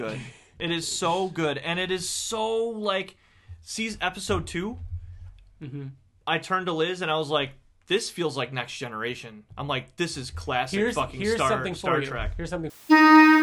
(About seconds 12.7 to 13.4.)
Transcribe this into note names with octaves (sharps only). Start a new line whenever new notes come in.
D#4